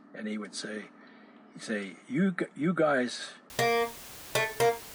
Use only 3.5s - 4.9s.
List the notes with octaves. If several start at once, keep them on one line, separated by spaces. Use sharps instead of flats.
A#3
A3
A#3